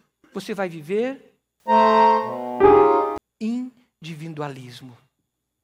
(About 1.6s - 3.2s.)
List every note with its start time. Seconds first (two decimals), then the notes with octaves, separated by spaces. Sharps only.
1.68 A3 C5 A#5
2.23 B2
2.60 C#4 D#4 F4 G4 G#4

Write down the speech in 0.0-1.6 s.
Você vai viver